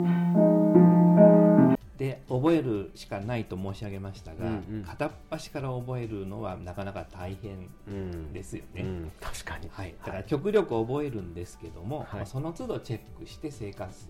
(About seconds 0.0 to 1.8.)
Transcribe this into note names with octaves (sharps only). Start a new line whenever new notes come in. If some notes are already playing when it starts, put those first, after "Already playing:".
Already playing: F3
G#3 D#4
F3
G#3 D#4
C3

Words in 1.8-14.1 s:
で覚えるしかないと申し上げましたが、うん。うん、片っ端から覚えるのはなかなか大変ですよね。うん。うん、確かに、はい、だから極力覚えるんですけども、はい、その都度チェックして正確